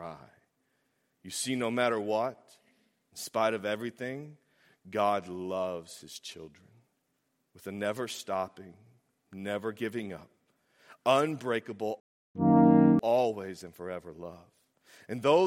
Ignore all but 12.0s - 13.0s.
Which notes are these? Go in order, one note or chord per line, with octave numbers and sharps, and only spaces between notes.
F#2 D#3 A#3